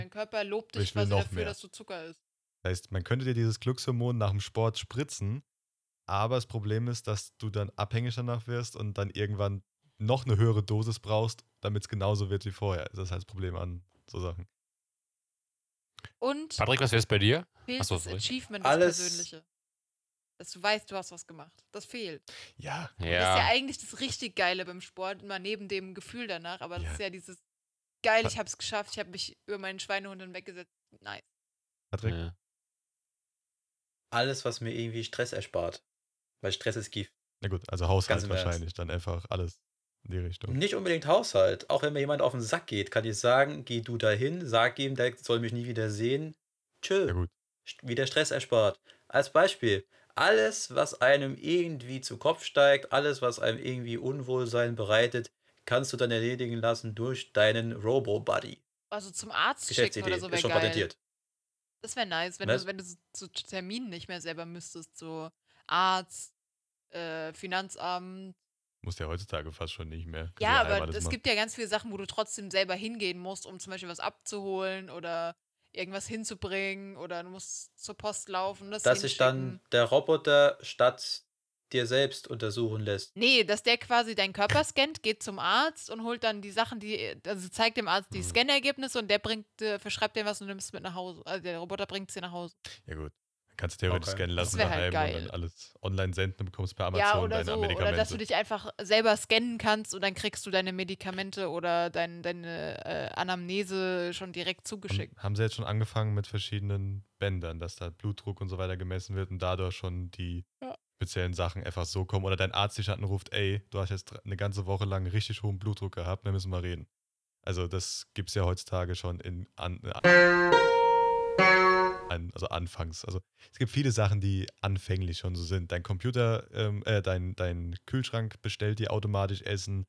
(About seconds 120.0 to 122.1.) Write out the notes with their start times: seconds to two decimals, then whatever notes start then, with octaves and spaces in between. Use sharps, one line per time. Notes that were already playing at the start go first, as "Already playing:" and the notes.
120.04 F3
120.52 A#4
121.38 F#3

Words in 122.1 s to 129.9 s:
also anfangs. Also es gibt viele Sachen, die anfänglich schon so sind. Dein Computer, ähm, äh, dein, dein Kühlschrank bestellt dir automatisch Essen.